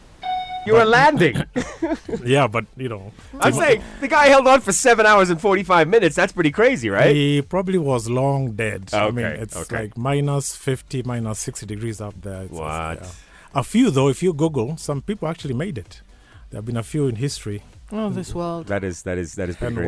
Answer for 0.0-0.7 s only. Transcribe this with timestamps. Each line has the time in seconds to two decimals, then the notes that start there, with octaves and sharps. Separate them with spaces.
0.23 F#5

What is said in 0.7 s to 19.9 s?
You were landing. yeah, but you know, I'm saying the guy held on for seven hours and 45 minutes. That's pretty crazy, right? he probably was long dead. I mean, Okay, it's okay. like minus fifty, minus sixty degrees up there. It's- it's- What? yeah. A few though, if you Google, some people actually made it. There have been a few in history, Oh, this world. That is that is that is and crazy.